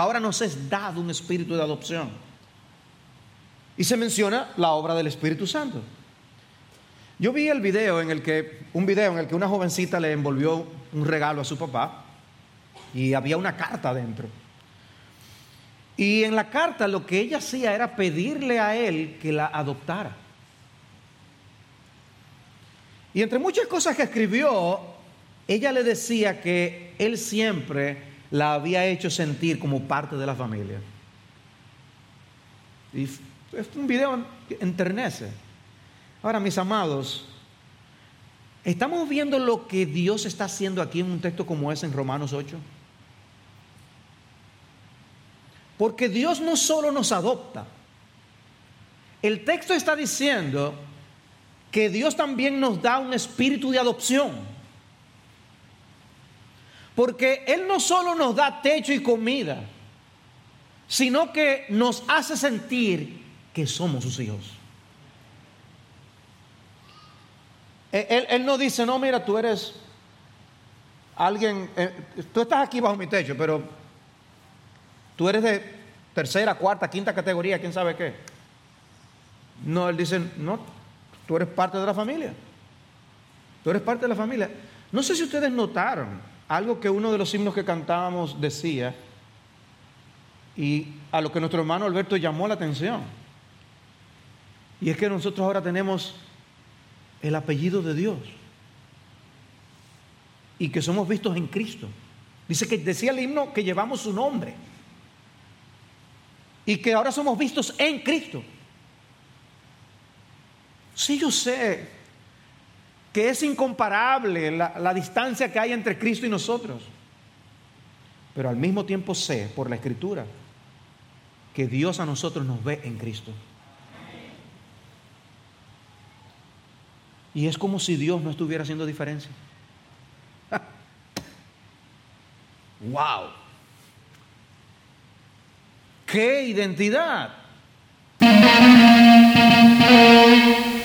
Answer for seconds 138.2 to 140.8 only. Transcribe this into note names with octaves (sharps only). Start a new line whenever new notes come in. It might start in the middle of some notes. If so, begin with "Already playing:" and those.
A#3
G#3
B3
A#3
B3
A#3
A#3
A#3
A#3
B3
A#3